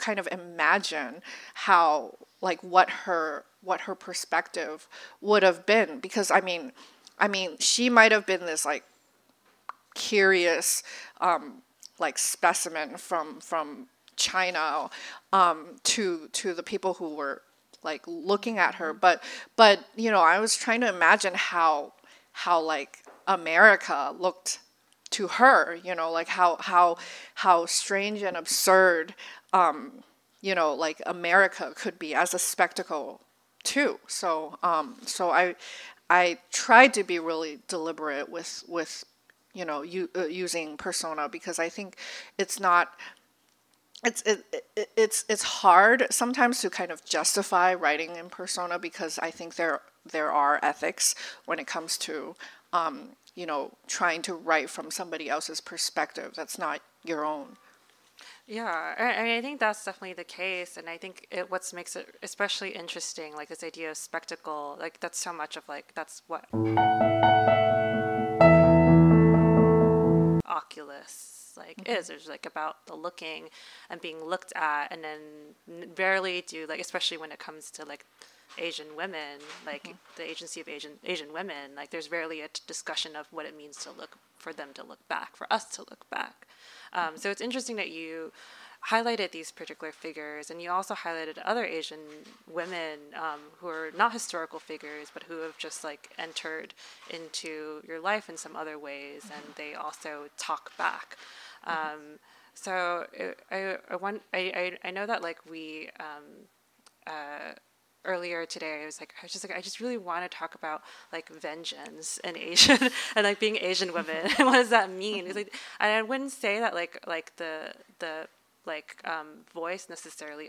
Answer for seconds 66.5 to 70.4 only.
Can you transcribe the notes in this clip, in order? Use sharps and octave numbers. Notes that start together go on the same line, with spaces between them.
A2
A2 F#5
A2 E5
A3 F#5
A3 E5
A3
A3
A3
E2 E5
E2
E3
A3
A3
A3
A3
E3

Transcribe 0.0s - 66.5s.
kind of imagine how like what her what her perspective would have been because I mean I mean, she might have been this like curious, um, like specimen from from China um, to to the people who were like looking at her. But but you know, I was trying to imagine how how like America looked to her. You know, like how how how strange and absurd. Um, you know, like America could be as a spectacle too. So, um, so I, I tried to be really deliberate with with you know you, uh, using persona because I think it's not it's it, it, it's it's hard sometimes to kind of justify writing in persona because I think there there are ethics when it comes to um, you know trying to write from somebody else's perspective that's not your own. Yeah, I, mean, I think that's definitely the case, and I think it what makes it especially interesting, like this idea of spectacle, like that's so much of like that's what